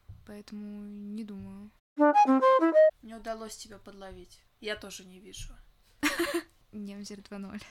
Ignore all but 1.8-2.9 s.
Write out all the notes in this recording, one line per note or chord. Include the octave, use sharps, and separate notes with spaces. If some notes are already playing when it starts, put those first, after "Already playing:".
D4
G#5
C4
C5
E4
D#5